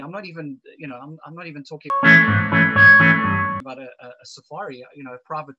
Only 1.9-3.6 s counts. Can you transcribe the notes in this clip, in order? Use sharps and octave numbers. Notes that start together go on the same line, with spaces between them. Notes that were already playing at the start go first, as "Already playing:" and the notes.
Already playing: C#5
E3 A3 C#4
G#2
E3 A3 C#4
G#2 C#5
E3 A3 C#4
G2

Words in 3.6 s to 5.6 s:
about a, a, safari, you know, a private